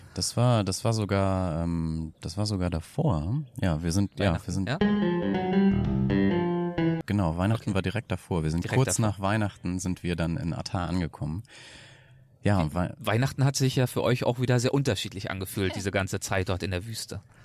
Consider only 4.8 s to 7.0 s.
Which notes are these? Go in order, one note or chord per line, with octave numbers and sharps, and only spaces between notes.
G#3
F3
G2
F#3
G3
D#1
C2
G2
F3
E3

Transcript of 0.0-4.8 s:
Das war, das war sogar, ähm, das war sogar davor. Ja, wir sind, ja, wir sind, ja?